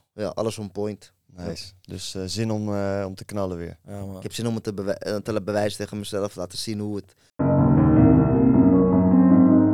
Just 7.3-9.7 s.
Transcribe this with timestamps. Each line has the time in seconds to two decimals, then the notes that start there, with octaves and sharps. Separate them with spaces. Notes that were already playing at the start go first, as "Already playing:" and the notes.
7.39 F#1
7.58 D#2
7.77 D#2
7.96 C2
8.16 C2
8.34 A#3
8.54 F#2
8.72 C#4
8.92 F#2
9.11 C4
9.30 G#2
9.49 D#4